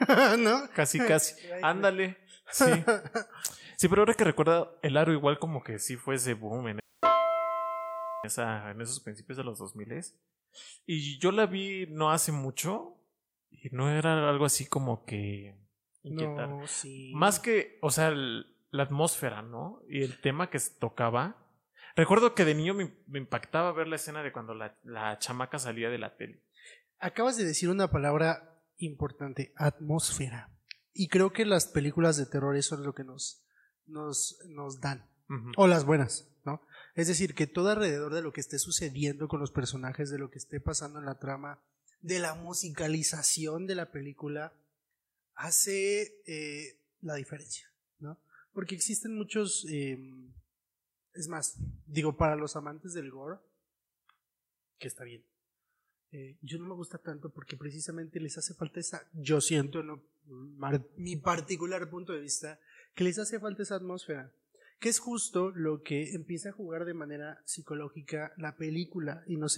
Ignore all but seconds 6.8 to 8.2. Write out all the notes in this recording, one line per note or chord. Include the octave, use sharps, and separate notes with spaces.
E5 C6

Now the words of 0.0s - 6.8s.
¿no? Casi, casi. Ándale. Sí. Sí, pero ahora que recuerda, el aro igual como que sí fue ese boom en